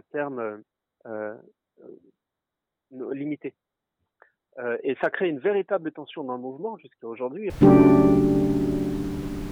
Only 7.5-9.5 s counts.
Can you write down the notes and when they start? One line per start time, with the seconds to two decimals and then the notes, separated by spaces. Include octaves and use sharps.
7.61 C#3 F#3 A3 D4 G4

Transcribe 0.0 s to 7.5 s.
euh, euh, limité. Et ça crée une véritable tension dans le mouvement jusqu'à aujourd'hui.